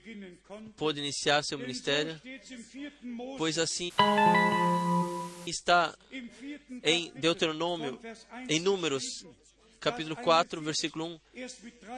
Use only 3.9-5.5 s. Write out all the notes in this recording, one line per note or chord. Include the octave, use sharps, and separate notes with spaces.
G#3 B5
A5
F3
B5
F3 B5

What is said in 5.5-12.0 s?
está em Deuteronômio, em Números, capítulo 4, versículo 1,